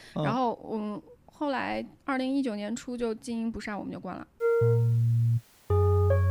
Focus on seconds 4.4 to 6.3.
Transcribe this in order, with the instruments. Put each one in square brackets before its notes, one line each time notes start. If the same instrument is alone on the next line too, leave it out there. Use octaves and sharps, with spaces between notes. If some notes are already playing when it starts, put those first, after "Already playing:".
Already playing: [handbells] A#4
[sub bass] A#2
[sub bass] F#2 [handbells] G#4
[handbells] C#5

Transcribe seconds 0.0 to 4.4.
嗯然后嗯，后来二零一九年初就经营不善，我们就关了。